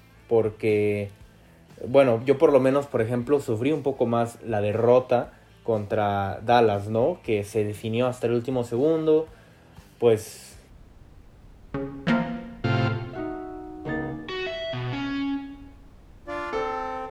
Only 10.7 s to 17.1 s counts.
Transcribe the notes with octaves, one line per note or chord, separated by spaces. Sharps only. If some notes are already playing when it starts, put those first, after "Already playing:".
C#3
E3 F3 A#3
A2 C3 F4
D#4 F#4 E5
C#2 A#3 D#4 A6
F#4
E5
B2
C#4
D4 F4 D5
C4 A4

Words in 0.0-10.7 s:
porque bueno, yo por lo menos, por ejemplo, sufrí un poco más la derrota contra Dallas, ¿no? Que se definió hasta el último segundo, pues